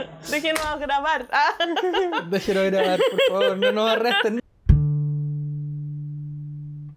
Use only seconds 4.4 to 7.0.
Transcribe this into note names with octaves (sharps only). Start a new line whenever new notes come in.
D3